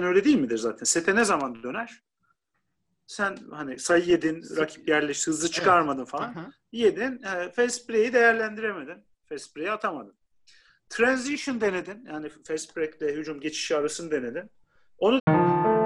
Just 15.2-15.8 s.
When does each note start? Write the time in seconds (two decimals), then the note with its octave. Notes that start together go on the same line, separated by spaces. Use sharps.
15.27 D#3
15.34 F3
15.64 A3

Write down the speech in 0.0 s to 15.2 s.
öyle değil midir zaten? Sete ne zaman döner? Sen hani sayı yedin, rakip yerleşti, hızlı çıkarmadın evet. falan. Hı-hı. Yedin, e, fast break'i değerlendiremedin. Fast break'i atamadın. Transition denedin. Yani fast break'le hücum geçişi arasını denedin. Onu